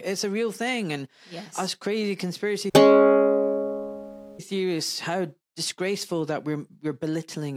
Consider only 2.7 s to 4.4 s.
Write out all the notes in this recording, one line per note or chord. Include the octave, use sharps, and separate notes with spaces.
G#3 C#4